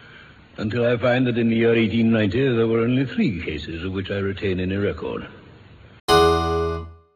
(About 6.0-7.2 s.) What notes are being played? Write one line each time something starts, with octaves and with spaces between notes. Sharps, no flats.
E2 D4 G#4 F#5 C6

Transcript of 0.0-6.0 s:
Until I find that in the year 1890 there were only three cases of which I retain any record.